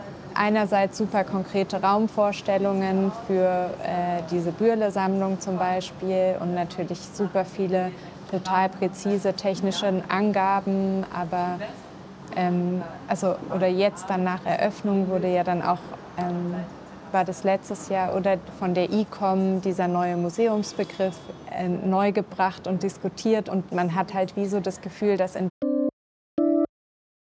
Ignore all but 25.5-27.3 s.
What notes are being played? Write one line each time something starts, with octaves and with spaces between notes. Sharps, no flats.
C4 D4
D4 E4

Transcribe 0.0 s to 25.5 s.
einerseits super konkrete Raumvorstellungen für äh, diese Bürle-Sammlung zum Beispiel und natürlich super viele total präzise technische Angaben, aber ähm, also oder jetzt dann nach Eröffnung wurde ja dann auch ähm, war das letztes Jahr oder von der ICOM dieser neue Museumsbegriff äh, neu gebracht und diskutiert und man hat halt wie so das Gefühl, dass in